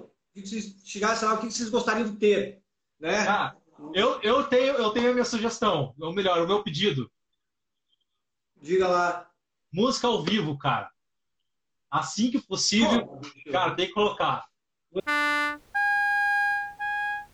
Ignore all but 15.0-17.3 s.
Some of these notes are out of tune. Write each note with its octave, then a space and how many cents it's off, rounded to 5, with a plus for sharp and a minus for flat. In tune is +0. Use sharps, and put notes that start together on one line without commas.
D4 +5
G#5 -30
G#5 -15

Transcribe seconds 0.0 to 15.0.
O que, que vocês chegassem lá, o que, que vocês gostariam de ter? Né? Ah, eu, eu, tenho, eu tenho a minha sugestão, ou melhor, o meu pedido. Diga lá. Música ao vivo, cara. Assim que possível, cara, tem que colocar.